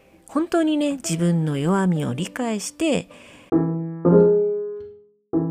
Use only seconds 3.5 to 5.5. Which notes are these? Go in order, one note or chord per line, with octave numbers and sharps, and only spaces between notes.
E3
F3
G#3
E3